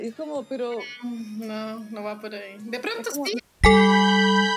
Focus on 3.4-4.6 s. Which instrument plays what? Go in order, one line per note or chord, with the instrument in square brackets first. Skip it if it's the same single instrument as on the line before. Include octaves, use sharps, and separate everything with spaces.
[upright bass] G3 [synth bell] A4 G#5 B6 [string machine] B5 G6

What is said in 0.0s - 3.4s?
Y es como, pero... No, no va por ahí. De pronto sí.